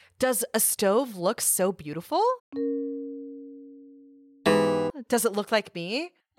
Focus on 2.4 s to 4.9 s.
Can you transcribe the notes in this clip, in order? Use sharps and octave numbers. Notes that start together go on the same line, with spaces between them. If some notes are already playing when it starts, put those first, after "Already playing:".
C#4 A#4
G#2 E3 B3 G4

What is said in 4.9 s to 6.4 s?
Does it look like me?